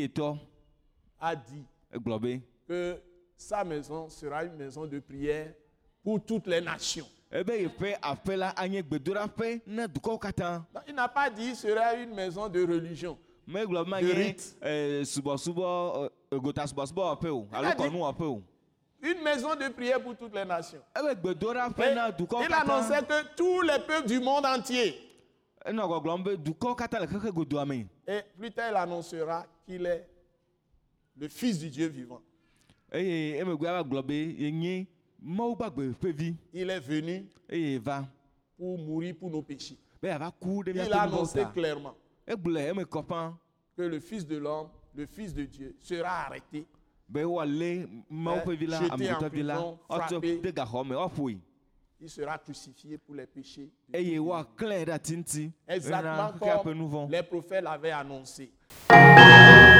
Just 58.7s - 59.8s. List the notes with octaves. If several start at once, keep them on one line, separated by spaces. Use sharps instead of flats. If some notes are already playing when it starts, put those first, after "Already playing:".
C#3 E3 F3 A#3 G#4 A#6 D7
B2 F3 G#5 A#5 G#6 E7 G7
D#2 F#3 G4 B4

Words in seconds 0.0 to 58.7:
a dit que sa maison sera une maison de prière pour toutes les nations. il n'a pas dit sera une maison de religion. De rite. alo a dit- Une maison de prière pour toutes les nations. Et na dukɔwo il annonçait que tous les peuples du monde entier. me Et plus tard, il annoncera qu'il est le Fils du Dieu vivant. Il est venu va pour mourir pour nos péchés. be yava ku ɖe Il a annoncé clairement que le Fils de l'homme, le Fils de Dieu, sera arrêté. Be ƒe vi la amegbetɔ vi la de Il sera crucifié pour les péchés. eye woaklãe ɖe ati ŋuti Exactement comme les prophètes l'avaient annoncé.